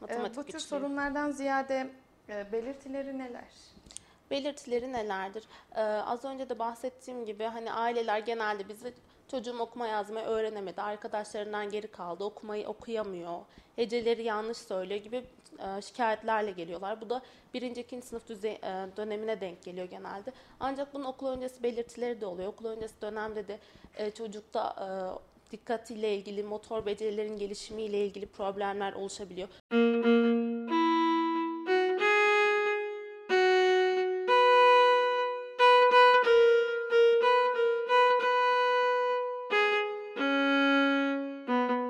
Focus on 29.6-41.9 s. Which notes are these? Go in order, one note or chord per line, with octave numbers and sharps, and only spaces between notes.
A#3
A#3
E4
F#4
G#4
F#4
B4
B4
B4
A#4
A#4
B4
A#4
B4
B4
G#4
C#4
B3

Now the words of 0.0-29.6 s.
Matematik e, bu tür güçlüğü. sorunlardan ziyade e, belirtileri neler? Belirtileri nelerdir? Ee, az önce de bahsettiğim gibi hani aileler genelde bizi çocuğum okuma yazmayı öğrenemedi, arkadaşlarından geri kaldı, okumayı okuyamıyor, heceleri yanlış söylüyor gibi e, şikayetlerle geliyorlar. Bu da birinci, ikinci sınıf düzey, e, dönemine denk geliyor genelde. Ancak bunun okul öncesi belirtileri de oluyor. Okul öncesi dönemde de e, çocukta e, dikkatiyle ilgili, motor becerilerin gelişimiyle ilgili problemler oluşabiliyor.